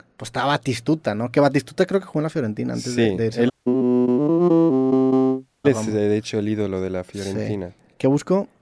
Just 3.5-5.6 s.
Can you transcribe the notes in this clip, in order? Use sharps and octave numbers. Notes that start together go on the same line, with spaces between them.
B2
C3
B2
B2
D3
E3
F3
E3
C3
C3
C3